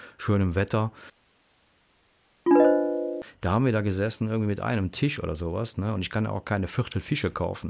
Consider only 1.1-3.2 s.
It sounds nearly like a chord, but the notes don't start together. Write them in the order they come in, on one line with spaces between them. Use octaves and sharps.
F4 D4 B4 D#5 C5